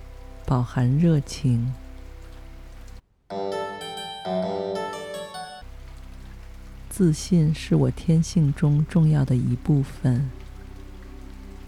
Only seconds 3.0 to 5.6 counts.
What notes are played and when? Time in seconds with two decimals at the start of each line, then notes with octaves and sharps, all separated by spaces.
3.31 G2
3.52 A4
3.81 G5
3.97 G5
4.25 F#2
4.43 G2
4.75 A4
4.93 D5
5.14 C#5
5.34 F#5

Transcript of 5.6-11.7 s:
自信是我天性中重要的一部分。